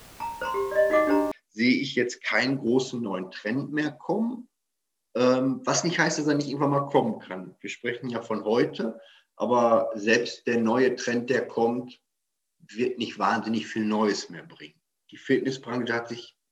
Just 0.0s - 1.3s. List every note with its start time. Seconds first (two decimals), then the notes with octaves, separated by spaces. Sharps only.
0.20 A5 A#5
0.41 C5 A#5 C6
0.54 G4
0.71 D5 D#5
0.90 D#4 F#4 D#5 F#5 D6
1.07 D4 G4 C5 A#5